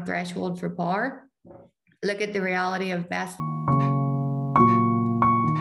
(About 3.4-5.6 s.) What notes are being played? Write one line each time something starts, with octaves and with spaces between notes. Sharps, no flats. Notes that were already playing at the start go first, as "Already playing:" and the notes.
Already playing: D#3 A#3 C#6
C#3 F#3 A#3 C#6
A#2 F#3 A#3 C#6
C#6
D#3